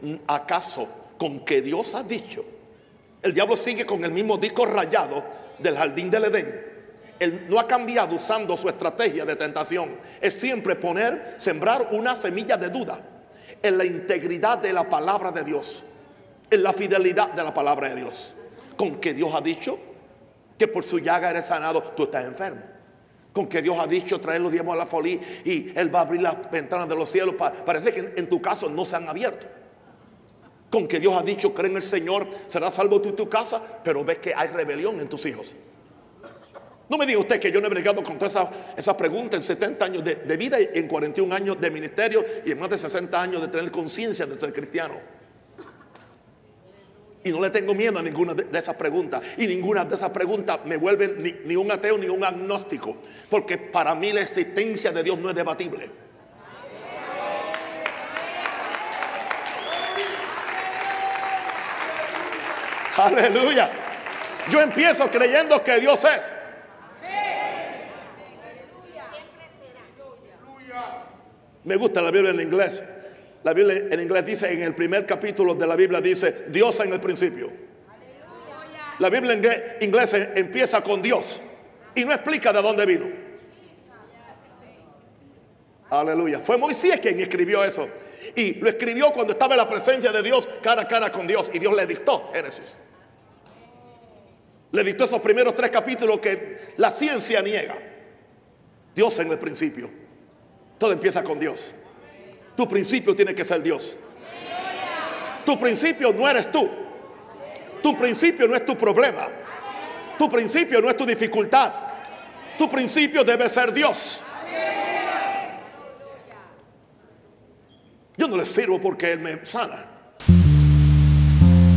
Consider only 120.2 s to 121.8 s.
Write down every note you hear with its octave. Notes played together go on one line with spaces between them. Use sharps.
F2 F3
D2 D3
F2 F3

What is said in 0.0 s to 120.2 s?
¿acaso con que Dios ha dicho? El diablo sigue con el mismo disco rayado del jardín del Edén él no ha cambiado usando su estrategia de tentación. Es siempre poner, sembrar una semilla de duda en la integridad de la palabra de Dios, en la fidelidad de la palabra de Dios. Con que Dios ha dicho que por su llaga eres sanado, tú estás enfermo. Con que Dios ha dicho traer los diezmos a la folía y Él va a abrir las ventanas de los cielos. Parece que en tu caso no se han abierto. Con que Dios ha dicho, cree en el Señor, serás salvo tú y tu casa, pero ves que hay rebelión en tus hijos. No me diga usted que yo no he bregado con todas esas preguntas en 70 años de, vida y en 41 años de ministerio y en más de 60 años de tener conciencia de ser cristiano. Y no le tengo miedo a ninguna de, esas preguntas. Y ninguna de esas preguntas me vuelven ni un ateo ni un agnóstico. Porque para mí la existencia de Dios no es debatible. Aleluya. Yo empiezo creyendo que Dios es. Me gusta la Biblia en inglés. La Biblia en inglés dice, en el primer capítulo de la Biblia dice, Dios en el principio. La Biblia en inglés empieza con Dios y no explica de dónde vino. Aleluya. Fue Moisés quien escribió eso. Y lo escribió cuando estaba en la presencia de Dios, cara a cara con Dios. Y Dios le dictó Génesis. Le dictó esos primeros tres capítulos que la ciencia niega. Dios en el principio. Todo empieza con Dios. Tu principio tiene que ser Dios. Tu principio no eres tú. Tu principio no es tu problema. Tu principio no es tu dificultad. Tu principio debe ser Dios. Yo no le sirvo porque Él me sana.